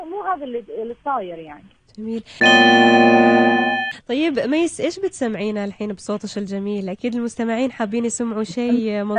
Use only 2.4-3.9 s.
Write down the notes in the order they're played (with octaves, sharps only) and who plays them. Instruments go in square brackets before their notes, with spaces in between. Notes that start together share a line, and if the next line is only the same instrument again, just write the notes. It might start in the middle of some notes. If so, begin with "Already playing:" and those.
[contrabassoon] A#2 [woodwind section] F#3 G#3 B3 [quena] G5 [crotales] A6 D#7 G7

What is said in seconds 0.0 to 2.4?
مو هذا اللي صاير يعني. جميل.